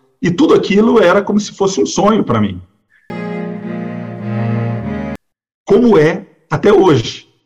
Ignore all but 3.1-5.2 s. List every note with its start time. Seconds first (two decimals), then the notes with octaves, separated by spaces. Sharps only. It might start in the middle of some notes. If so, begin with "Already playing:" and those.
Already playing: A#2 F3 G#3 G#4
3.60 A#2 F3 G#3
4.21 A#2 F3 G#3
4.82 D#2 C#3 G#3